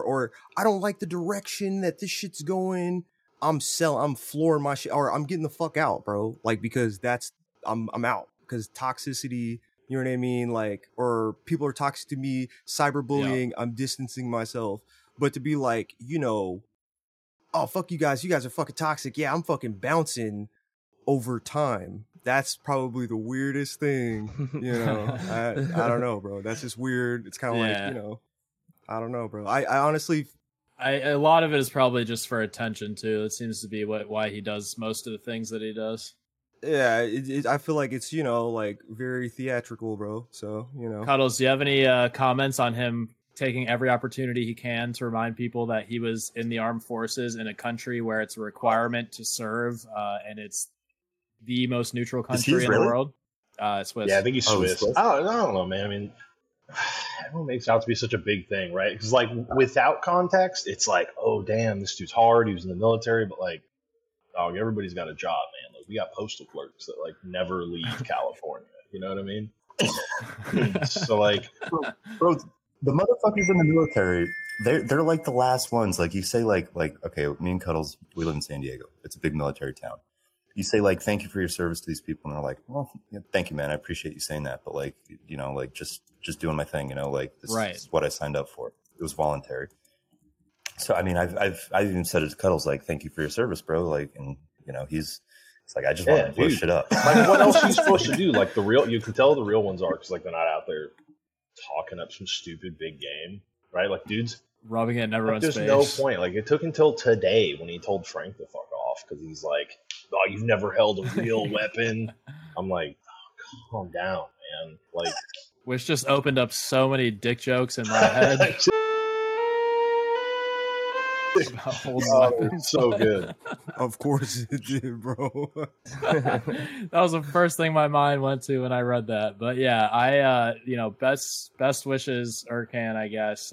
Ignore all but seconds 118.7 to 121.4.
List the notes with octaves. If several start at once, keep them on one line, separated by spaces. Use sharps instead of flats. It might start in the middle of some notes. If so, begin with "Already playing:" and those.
Already playing: A4
A#4
B4
C5